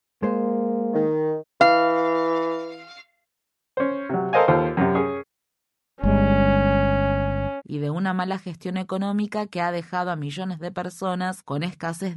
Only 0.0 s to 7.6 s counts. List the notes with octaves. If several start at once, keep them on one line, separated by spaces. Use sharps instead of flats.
G#3 A#3 C5
D#3
E3 F5
C#4 C5
C3 F#3
A4 A#4 C5 D#5 F5 G#5
D#2 F4 A4 C5 C6
F#2 C3
C#4 G#4
G1 G3 G#3 C#4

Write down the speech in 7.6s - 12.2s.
y de una mala gestión económica que ha dejado a millones de personas con escasez